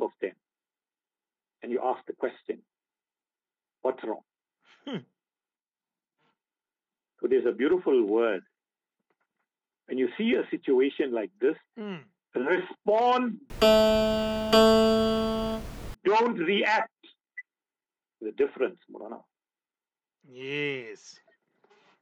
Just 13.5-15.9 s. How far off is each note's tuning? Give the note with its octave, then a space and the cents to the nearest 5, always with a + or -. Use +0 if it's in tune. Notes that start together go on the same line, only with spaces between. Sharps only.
A3 -20
A3 +10